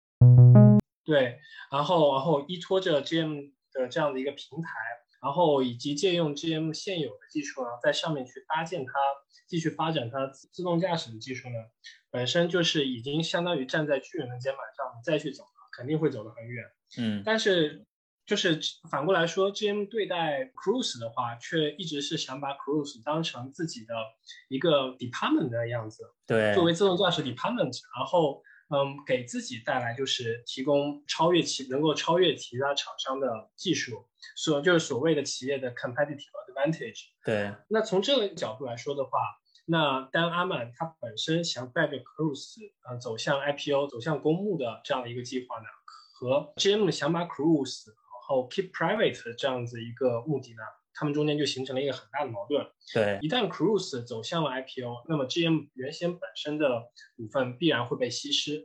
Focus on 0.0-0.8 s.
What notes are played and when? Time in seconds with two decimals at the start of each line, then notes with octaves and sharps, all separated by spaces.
0.21 B2
0.38 B2
0.55 G#3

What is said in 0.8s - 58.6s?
对，然后然后依托着 GM 的这样的一个平台。然后以及借用 GM 现有的技术呢，在上面去搭建它，继续发展它自动驾驶的技术呢，本身就是已经相当于站在巨人的肩膀上再去走了，肯定会走得很远。嗯，但是就是 反过来说，GM 对待 Cruise 的话，却一直是想把 Cruise 当成自己的 一个 department 的样子，对，作为自动驾驶 department，然后。嗯，给自己带来就是提供超越其能够超越其他厂商的技术，所就是所谓的企业的 competitive advantage。对，那从这个角度来说的话，那丹阿曼他本身想带着 Cruise 呃走向 IPO、走向公募的这样的一个计划呢，和 GM 想把 Cruise 然 后 keep private 这样子一个目的呢。他们中间就形成了一个很大的矛盾。对，一旦 Cruise 走向了 IPO，那么 GM 原先本身的股份必然会被稀释。